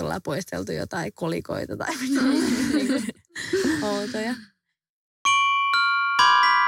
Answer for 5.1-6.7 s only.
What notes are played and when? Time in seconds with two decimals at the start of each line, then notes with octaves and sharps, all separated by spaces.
5.25 C#6 D7 F#7
5.74 F6
6.19 B5 C6 D6 G6 G#6
6.43 B6